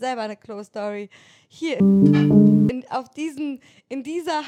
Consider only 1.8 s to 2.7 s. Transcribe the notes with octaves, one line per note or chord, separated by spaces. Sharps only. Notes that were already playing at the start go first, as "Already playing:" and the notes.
Already playing: G3
D3
G#3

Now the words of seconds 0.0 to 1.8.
selber eine Klo-Story. Hier